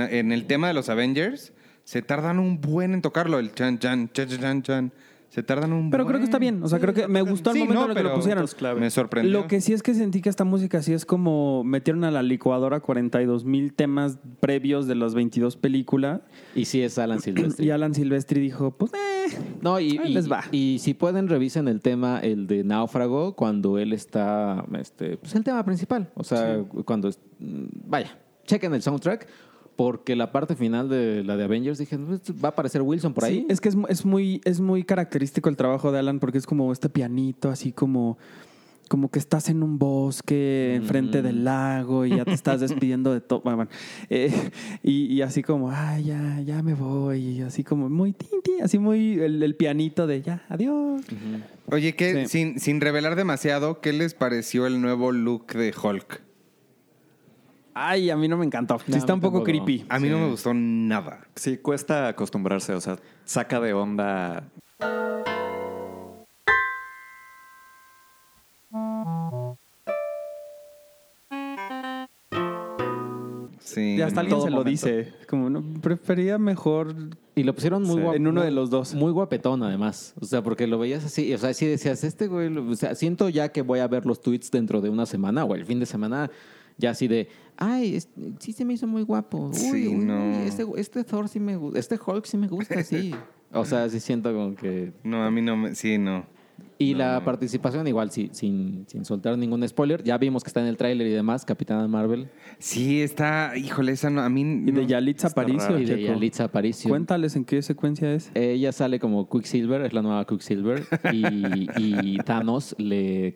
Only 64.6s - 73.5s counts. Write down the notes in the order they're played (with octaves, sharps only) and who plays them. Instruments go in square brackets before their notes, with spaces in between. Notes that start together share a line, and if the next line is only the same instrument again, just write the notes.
[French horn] A3 [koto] B3 [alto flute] B4 [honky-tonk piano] D#5 A5 F6
[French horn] F#2 [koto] A3 F4 [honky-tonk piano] A#5 B5 C7
[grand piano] C6 G6 A6 B6
[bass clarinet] A3
E3
B2
[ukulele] D5 E5
[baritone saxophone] C#4
G3
C4
C4
[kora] F3 A3 D#5
B2 B3 D#4